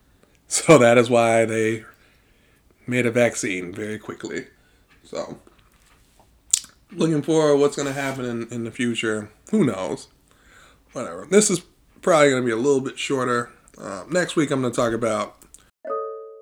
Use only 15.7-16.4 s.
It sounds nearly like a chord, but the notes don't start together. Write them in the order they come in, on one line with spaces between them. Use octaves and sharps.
D#5 C#5 A4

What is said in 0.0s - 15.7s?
So that is why they made a vaccine very quickly. So, looking for what's going to happen in, in the future. Who knows? Whatever. This is probably going to be a little bit shorter. Uh, next week, I'm going to talk about,